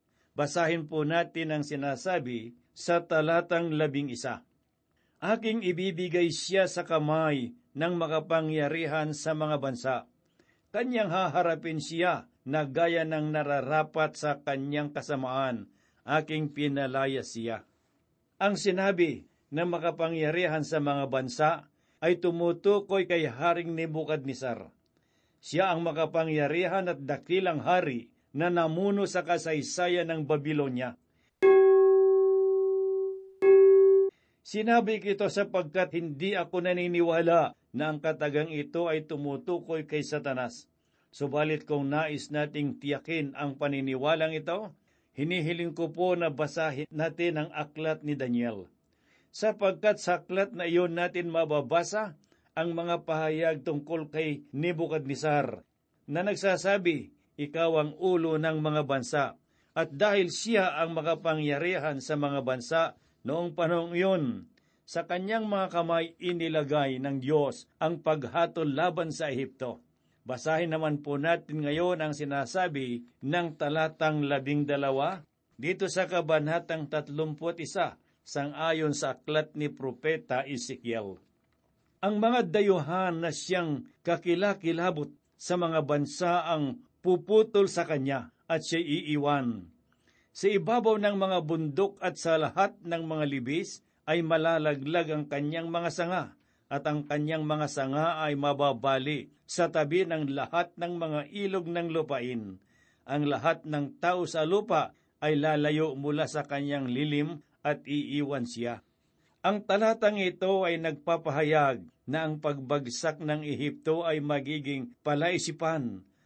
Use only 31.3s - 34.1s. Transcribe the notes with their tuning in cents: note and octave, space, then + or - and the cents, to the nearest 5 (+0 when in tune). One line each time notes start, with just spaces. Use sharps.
G4 -35
G4 -20